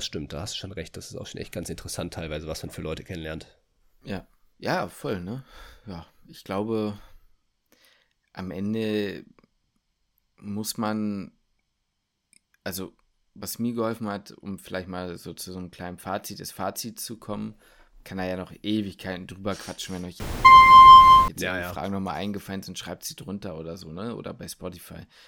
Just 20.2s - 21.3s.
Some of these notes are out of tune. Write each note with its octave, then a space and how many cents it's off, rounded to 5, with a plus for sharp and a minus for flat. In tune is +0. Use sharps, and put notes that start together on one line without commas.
C6 +0